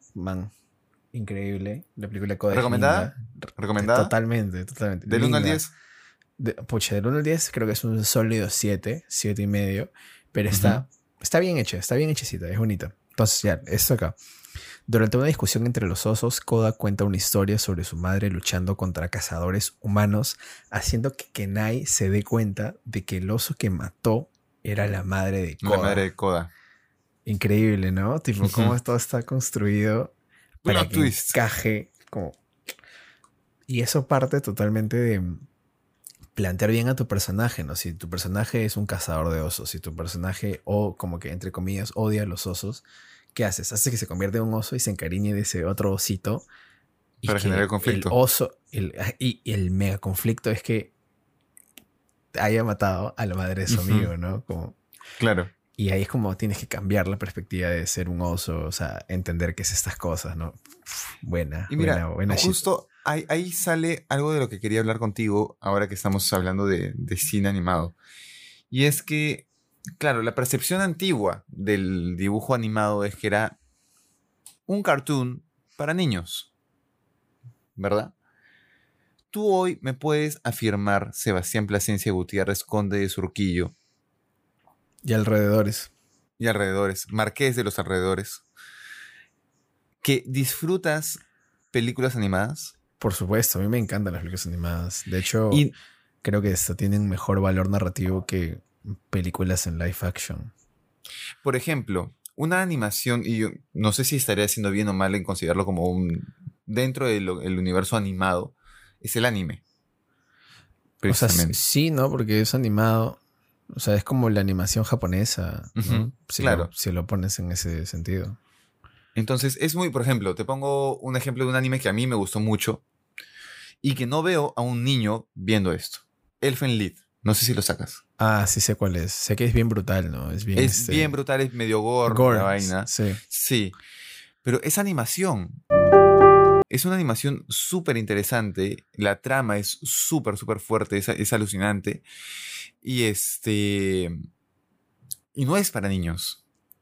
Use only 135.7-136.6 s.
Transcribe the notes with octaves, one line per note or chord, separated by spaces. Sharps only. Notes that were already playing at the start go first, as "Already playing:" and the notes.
Already playing: G1 F#2 D5
G4
G4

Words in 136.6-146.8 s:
Es una animación súper interesante. La trama es súper, súper fuerte. Es, es alucinante. Y este. Y no es para niños.